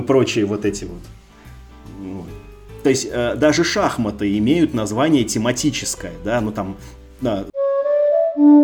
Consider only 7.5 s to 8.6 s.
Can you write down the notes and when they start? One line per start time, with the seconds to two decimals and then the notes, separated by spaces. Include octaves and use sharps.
7.55 C#5
7.84 D5
8.11 E5
8.36 D4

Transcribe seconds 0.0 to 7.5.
прочие вот эти вот. То есть э, даже шахматы имеют название тематическое, да, ну там да,